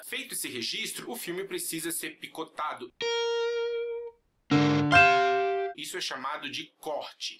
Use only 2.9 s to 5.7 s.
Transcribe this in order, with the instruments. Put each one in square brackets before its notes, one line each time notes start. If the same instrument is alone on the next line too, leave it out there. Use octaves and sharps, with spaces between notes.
[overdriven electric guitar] A#4
[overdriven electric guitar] G#2 A#3 [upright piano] D3
[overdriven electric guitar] G4 C6 [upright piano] F5 G6 E7